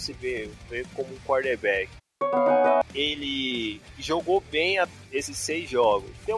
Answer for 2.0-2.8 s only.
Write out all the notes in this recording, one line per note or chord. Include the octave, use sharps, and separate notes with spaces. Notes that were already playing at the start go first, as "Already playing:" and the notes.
C#5
B3 F5
D#4 F#5 G#5
B4 D#5 E5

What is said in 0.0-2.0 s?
se ver, ver como um quarterback.